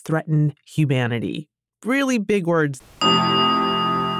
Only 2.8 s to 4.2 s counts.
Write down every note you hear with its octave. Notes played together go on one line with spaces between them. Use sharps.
F2 A2 C3 D#6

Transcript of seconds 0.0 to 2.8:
threaten humanity. Really big words